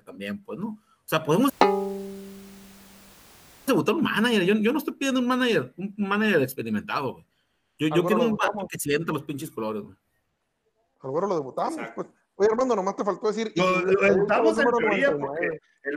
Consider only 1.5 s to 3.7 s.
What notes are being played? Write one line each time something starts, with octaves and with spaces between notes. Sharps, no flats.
G3 G#4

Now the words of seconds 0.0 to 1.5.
también, pues, ¿no? O sea, podemos